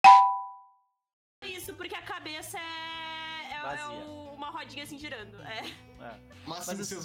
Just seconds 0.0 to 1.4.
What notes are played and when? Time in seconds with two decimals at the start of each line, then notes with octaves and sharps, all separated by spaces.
0.04 G5 A5 B5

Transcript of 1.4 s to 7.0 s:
isso, porque a cabeça é, é- é uma rodinha assim girando. É. É. Mas, sim, Mas vocês